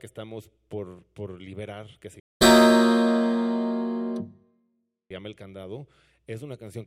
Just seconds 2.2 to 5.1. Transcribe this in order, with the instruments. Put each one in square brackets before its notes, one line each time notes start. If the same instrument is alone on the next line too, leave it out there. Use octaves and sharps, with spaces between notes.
[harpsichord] F#3 A#3 F4 D#5 E5 G5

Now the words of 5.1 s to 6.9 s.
llama El Candado, es una canción